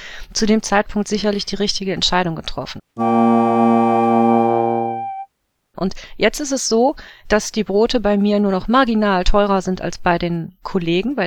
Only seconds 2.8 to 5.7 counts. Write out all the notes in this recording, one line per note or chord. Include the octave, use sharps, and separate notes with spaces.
A#2 A#3 G5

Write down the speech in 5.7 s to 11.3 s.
Und jetzt ist es so, dass die Brote bei mir nur noch marginal teurer sind als bei den Kollegen, bei